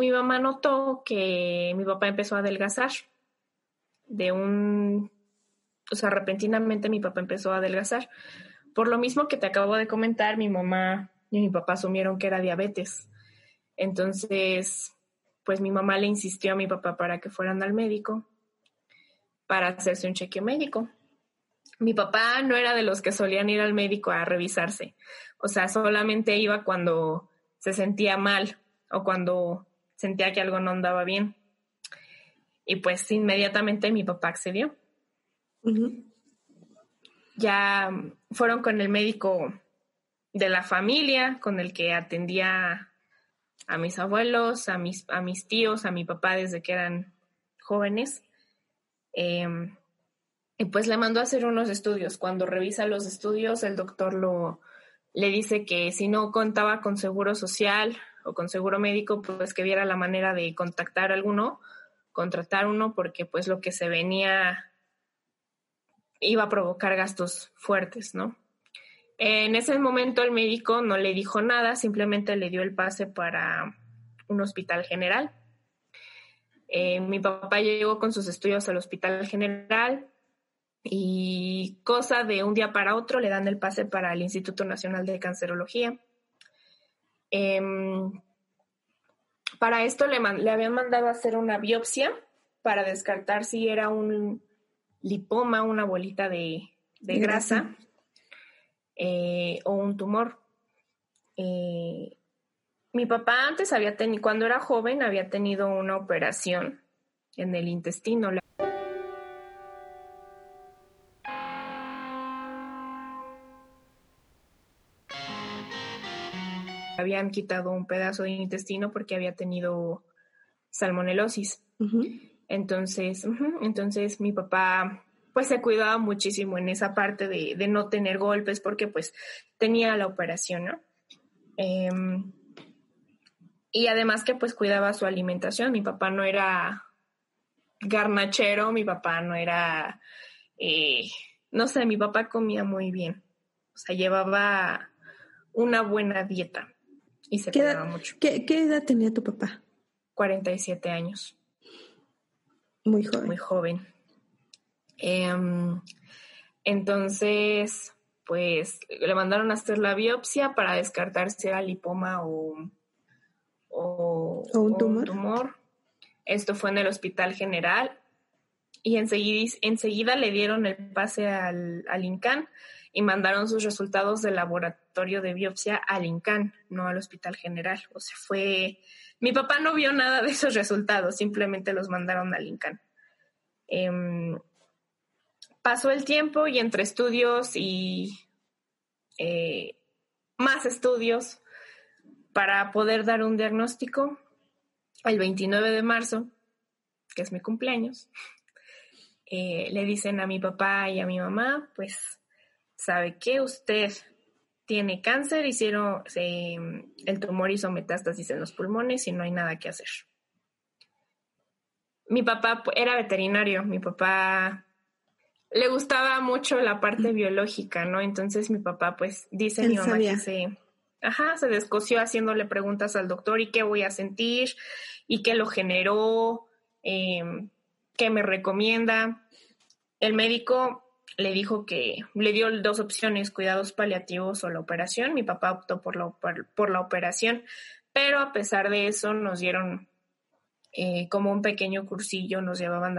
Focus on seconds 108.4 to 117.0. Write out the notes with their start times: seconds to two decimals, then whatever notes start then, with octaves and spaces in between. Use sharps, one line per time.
108.59 F#4 G4 D5
111.25 C4 G#5
115.11 C#5 F5
115.28 G#3 C4
115.71 C4 A#4
116.04 F4 G4
116.33 F#3
116.68 F#5